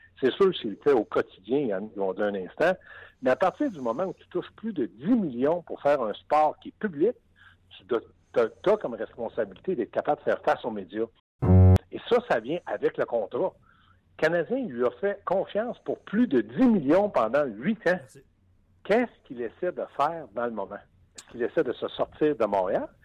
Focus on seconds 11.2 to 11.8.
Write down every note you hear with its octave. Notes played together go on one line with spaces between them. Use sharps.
F#2